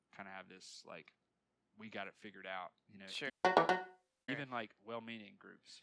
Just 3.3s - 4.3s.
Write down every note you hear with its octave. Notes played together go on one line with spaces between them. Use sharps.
F#3
E3
F#3